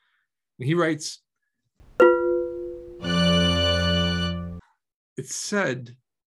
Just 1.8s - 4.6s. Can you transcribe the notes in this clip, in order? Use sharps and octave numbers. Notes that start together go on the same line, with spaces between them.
F4 B4
F2 D5 F#6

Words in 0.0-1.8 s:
And he writes